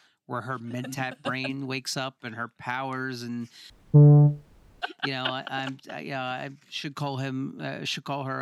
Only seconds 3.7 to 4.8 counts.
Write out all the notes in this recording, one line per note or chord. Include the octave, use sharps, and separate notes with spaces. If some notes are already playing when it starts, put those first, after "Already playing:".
D3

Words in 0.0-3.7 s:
where her mentat brain wakes up and her powers, and